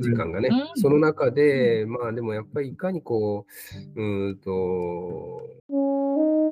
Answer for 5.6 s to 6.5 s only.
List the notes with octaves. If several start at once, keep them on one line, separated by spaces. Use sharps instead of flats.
C#4
D#4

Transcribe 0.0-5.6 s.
時間がね。うん。その中で、まあでもやっぱりいかにこう、うーんと、